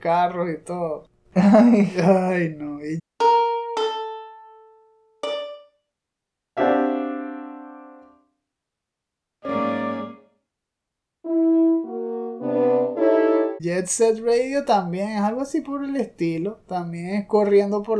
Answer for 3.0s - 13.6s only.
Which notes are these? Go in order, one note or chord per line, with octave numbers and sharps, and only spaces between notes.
A#4
A4
D5
C4 D4 F#4 G4 E5 F5
G#2 F#3 A#3 C#4 G#4 D5
E4
A#3 F#4
C3 B3 D4
D#4 E4 G4 A4 C#5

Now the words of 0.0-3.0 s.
carros y todo. Ay, no. Y